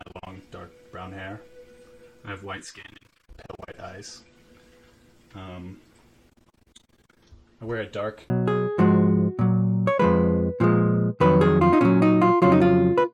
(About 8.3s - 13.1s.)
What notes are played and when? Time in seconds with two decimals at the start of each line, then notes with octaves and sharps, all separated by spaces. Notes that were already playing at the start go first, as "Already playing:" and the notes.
Already playing: B2 F#3
8.48 G#4
8.78 G#2 F3 G#3 F#4
9.39 A#2 F#3
9.87 C#5
9.99 F2 F3 G#3 B4
10.60 A#2 F3 G#3
11.20 F2 D#3 F#3 B4
11.41 G#4
11.61 F4
11.73 D#4
11.81 A#2 F#3 C#4
12.02 D#4
12.21 F4
12.42 F2 C#3 F#3 F4
12.52 D#4
12.61 F4
12.98 B4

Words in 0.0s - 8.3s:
my long, dark brown hair. I have white skin and pale white eyes. Um, I wear a dark